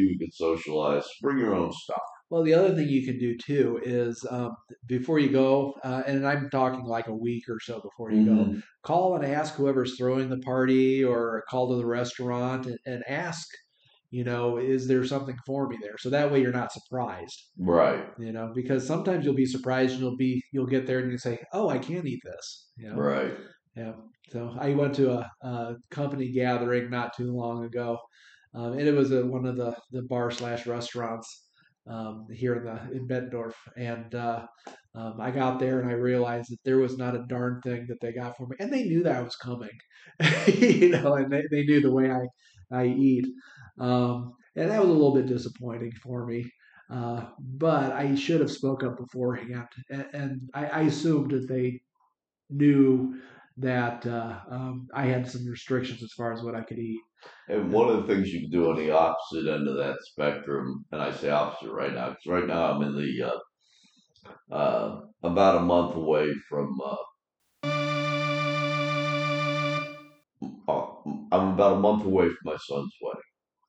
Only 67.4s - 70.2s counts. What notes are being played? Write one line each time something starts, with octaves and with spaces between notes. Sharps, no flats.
D3 D4 D5